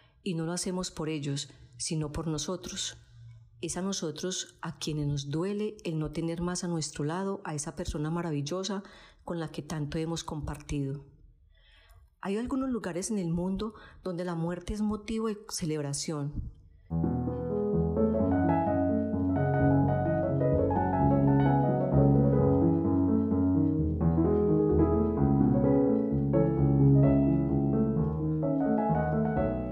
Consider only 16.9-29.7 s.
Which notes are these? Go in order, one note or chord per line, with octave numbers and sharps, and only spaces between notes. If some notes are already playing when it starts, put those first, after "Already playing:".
Already playing: E2
B2
B3
G#3
E2
A3 A4 C#5
C#5 E5
F#2
D#5 F#5
E3
E5 G#5
F#2 D#5 F#5
A3
F#2
E5
C#3 D#5 F#5
D#5 F#5
F#1
E5 G#5
F#2
D#5 F#5
E3 D#5 F#5
C#5 E5
C#3
B4 D#5
F#1
A4 C#5
G#5
F#3 F#5 A5
E5 G#5
C#2
C#5 E5
C#3
F#5 A5
F#5
B3 E5 G#5
D#5 F#5
F#3
C#5 E5
C#2 D#5
A4 C#5
A3 B4
C#5
G#4 B4
F#2
E3
F#2
A3
F#2
D#3
E1
E2
E4
G#3 F#4
D#3
G#4
E1 F#4
E4 G#4
A3
C#2
B2
C#5
C#4 G#4 B4
A3
C#2
E3 A4 C#5
C#2
C#3
D#5
C#2 C#5 E5
E3
C#2
A3
D#2
D#3
C#4 C#5 E5
D#5 F#5
A3
E5 G#5
D#2
D#5 F#5
A3 E5
F#5
B1 C#5 E5